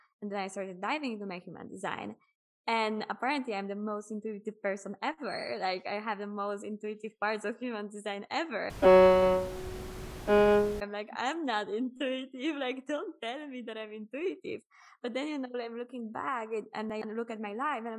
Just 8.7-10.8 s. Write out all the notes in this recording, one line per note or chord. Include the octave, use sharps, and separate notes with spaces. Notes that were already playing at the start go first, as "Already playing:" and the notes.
F#3
G#3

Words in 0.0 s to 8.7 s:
And then I started diving into my human design and apparently I'm the most intuitive person ever. Like I have the most intuitive parts of human design ever.